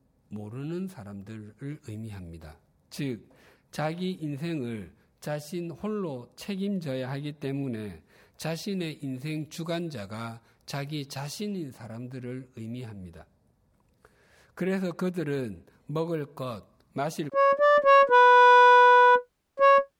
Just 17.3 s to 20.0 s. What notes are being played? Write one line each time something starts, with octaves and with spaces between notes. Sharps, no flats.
C#5
D5
C#5
B4
C#5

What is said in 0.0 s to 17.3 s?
모르는 사람들을 의미합니다. 즉, 자기 인생을 자신 홀로 책임져야 하기 때문에 자신의 인생 주관자가 자기 자신인 사람들을 의미합니다. 그래서 그들은 먹을 것, 마실